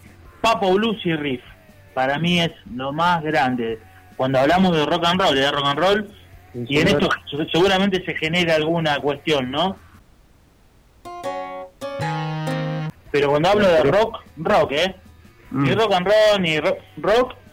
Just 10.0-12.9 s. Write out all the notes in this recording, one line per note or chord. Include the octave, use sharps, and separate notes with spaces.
F4
F#3 C#4
C#4 D5
D#3 B4 G#5
A#3 C4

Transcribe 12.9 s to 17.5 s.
Pero cuando hablo de rock, rock, ¿eh? Ni rock and roll, ni ro- rock,